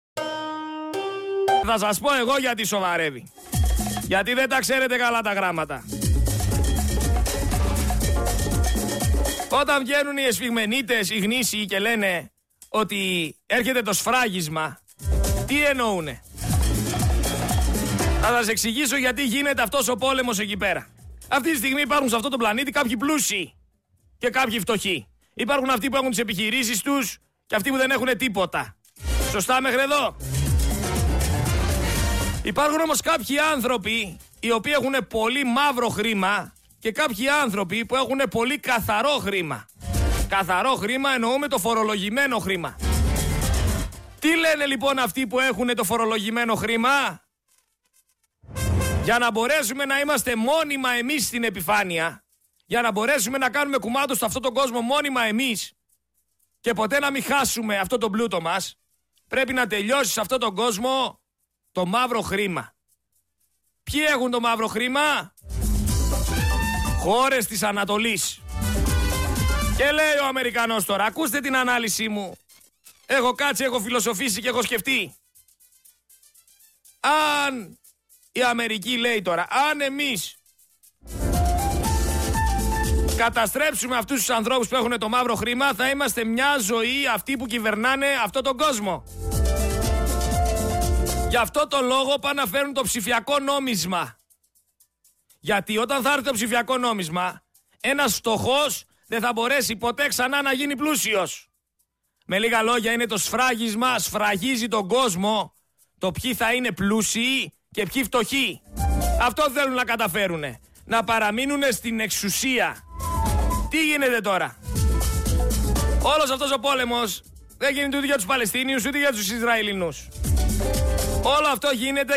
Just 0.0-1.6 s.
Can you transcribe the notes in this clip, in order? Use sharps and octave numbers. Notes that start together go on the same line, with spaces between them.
D#4
G4
G5